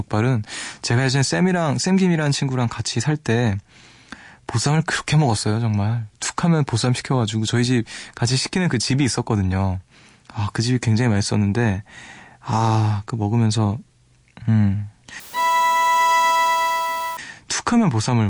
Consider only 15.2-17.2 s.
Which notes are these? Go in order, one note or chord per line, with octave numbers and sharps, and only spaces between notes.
E5 B5